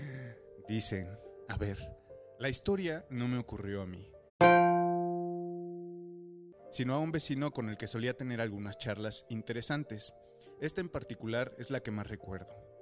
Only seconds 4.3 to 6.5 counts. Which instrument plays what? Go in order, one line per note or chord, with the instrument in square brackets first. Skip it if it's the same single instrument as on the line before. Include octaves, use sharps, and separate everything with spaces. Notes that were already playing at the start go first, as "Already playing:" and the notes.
[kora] F3 G5